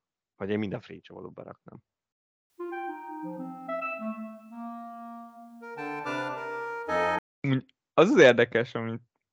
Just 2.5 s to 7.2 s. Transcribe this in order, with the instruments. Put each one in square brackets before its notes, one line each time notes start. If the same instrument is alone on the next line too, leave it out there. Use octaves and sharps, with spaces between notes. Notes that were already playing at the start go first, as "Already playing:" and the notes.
[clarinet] F4
G5
D#4
F3
C4
E5
E6
A3
[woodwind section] A#3
[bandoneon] A#4
D3 G5 A5
C3 D4 B4 A5 D6 F6
A#4
F2 D#4 A4 D#5 G#5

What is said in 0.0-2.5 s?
hogy én minden free való beraknám.